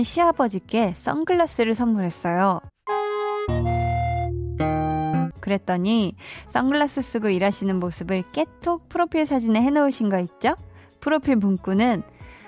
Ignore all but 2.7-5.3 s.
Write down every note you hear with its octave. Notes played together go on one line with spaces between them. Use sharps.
G#4 G5 G#5 C6
D#2 A#2 F4 D#5
F5
D#3 G5
E3 C4